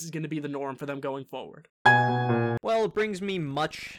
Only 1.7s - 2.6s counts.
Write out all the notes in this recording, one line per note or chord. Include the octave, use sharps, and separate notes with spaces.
B2 G#5 G#6
B2
A#2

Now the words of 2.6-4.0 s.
Well, it brings me much.